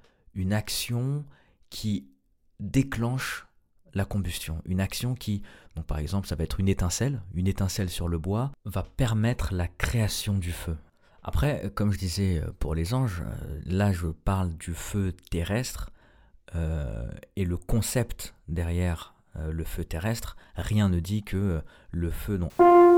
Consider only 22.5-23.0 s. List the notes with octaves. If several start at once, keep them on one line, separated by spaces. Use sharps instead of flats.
F4